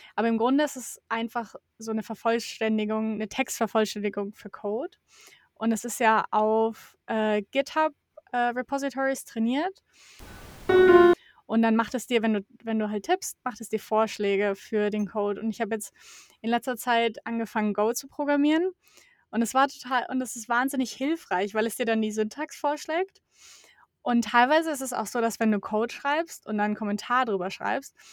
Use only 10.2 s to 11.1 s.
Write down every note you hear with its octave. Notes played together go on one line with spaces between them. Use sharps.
F#4
F4